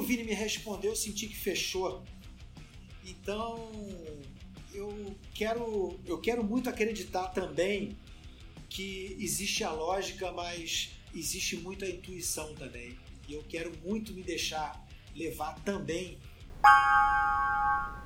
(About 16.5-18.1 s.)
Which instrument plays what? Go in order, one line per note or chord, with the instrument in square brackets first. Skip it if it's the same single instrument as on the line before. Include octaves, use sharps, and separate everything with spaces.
[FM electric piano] G#5 C#6 D#6 F6 G6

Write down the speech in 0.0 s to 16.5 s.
Vini me respondeu, eu senti que fechou. Então, eu quero, eu quero muito acreditar também que existe a lógica, mas existe muita intuição também. E eu quero muito me deixar levar também